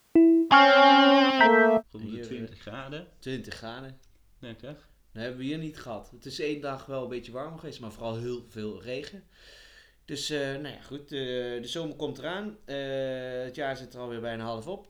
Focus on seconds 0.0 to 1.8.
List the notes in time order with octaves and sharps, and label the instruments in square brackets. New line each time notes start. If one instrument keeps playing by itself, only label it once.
[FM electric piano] E4
[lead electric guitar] C4 [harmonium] C#4 [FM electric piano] G#5 C#6 F6
[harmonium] A3 A#3 E5 [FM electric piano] A#5 G6 B6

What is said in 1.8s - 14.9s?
Rond de Hier, eh, 20 graden. 20 graden. Lekker. Dat hebben we hier niet gehad. Het is één dag wel een beetje warm geweest, maar vooral heel veel regen. Dus, eh, nou ja, goed. eh, de zomer komt eraan. Eh, het jaar zit er alweer bijna half op.